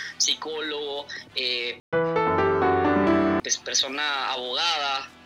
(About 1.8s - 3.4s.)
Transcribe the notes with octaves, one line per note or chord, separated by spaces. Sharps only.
E3 B4
A4
F#2
G4
F#2 F#4
D4
G3
E4